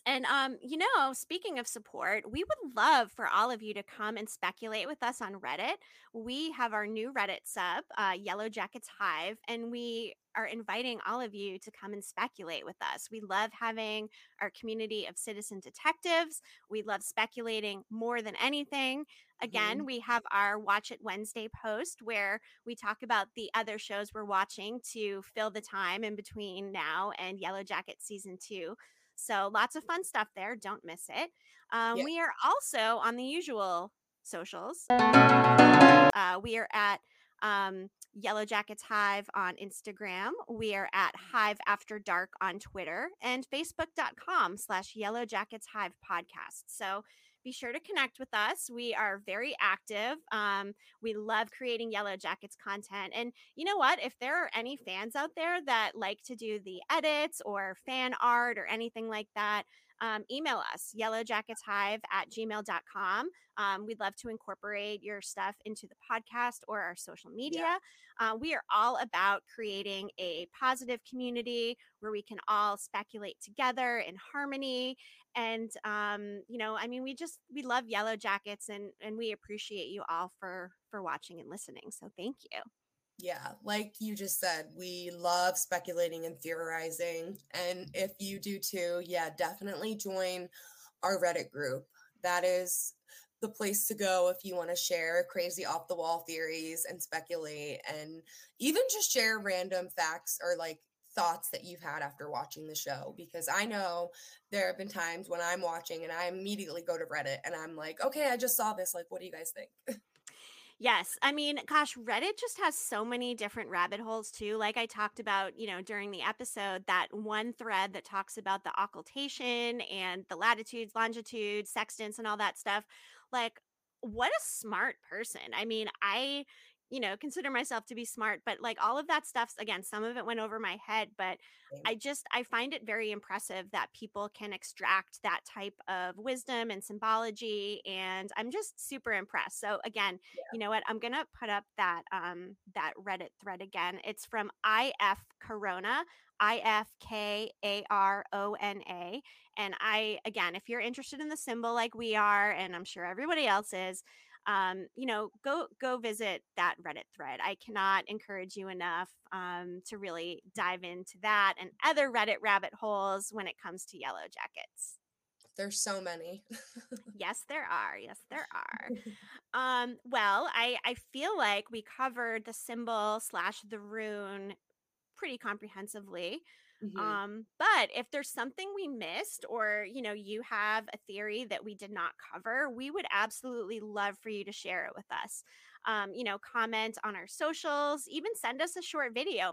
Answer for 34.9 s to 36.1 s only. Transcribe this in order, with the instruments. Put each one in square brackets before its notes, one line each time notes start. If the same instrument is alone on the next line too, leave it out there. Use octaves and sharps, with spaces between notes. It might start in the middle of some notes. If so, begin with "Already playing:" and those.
Already playing: [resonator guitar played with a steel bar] B3
A3
B2 A3 C#4
B2
B2
F#3 B3 D4
D3
C#4 F4
D3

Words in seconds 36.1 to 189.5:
Uh, we are at um, Yellow Jackets Hive on Instagram. We are at Hive After Dark on Twitter and Facebook.com slash Yellow Jackets Hive podcast. So be sure to connect with us. We are very active. Um, we love creating Yellow Jackets content. And you know what? If there are any fans out there that like to do the edits or fan art or anything like that, um, email us yellowjacketshive at gmail.com. Um, we'd love to incorporate your stuff into the podcast or our social media. Yeah. Uh, we are all about creating a positive community where we can all speculate together in harmony. And, um, you know, I mean, we just, we love Yellow Jackets and, and we appreciate you all for, for watching and listening. So thank you. Yeah, like you just said, we love speculating and theorizing. And if you do too, yeah, definitely join our Reddit group. That is the place to go if you want to share crazy off the wall theories and speculate and even just share random facts or like thoughts that you've had after watching the show because I know there have been times when I'm watching and I immediately go to Reddit and I'm like, okay, I just saw this. Like, what do you guys think? Yes. I mean, gosh, Reddit just has so many different rabbit holes too. Like I talked about, you know, during the episode, that one thread that talks about the occultation and the latitudes, longitudes, sextants, and all that stuff. Like, what a smart person. I mean, I you know, consider myself to be smart, but like all of that stuff's again, some of it went over my head, but I just, I find it very impressive that people can extract that type of wisdom and symbology. And I'm just super impressed. So again, yeah. you know what? I'm going to put up that, um, that Reddit thread again. It's from IF Corona. I F K A R O N A. And I, again, if you're interested in the symbol like we are, and I'm sure everybody else is, um, you know, go go visit that Reddit thread. I cannot encourage you enough um, to really dive into that and other Reddit rabbit holes when it comes to yellow jackets. There's so many. yes, there are. Yes, there are. Um, well, I I feel like we covered the symbol slash the rune pretty comprehensively. Mm-hmm. Um, but if there's something we missed, or you know, you have a theory that we did not cover, we would absolutely love for you to share it with us. Um, you know, comment on our socials, even send us a short video.